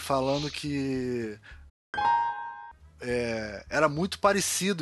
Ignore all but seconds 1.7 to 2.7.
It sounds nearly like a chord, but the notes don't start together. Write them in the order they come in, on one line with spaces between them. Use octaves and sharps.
G6 G#5 C6 A#5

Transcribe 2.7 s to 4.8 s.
é, era muito parecido,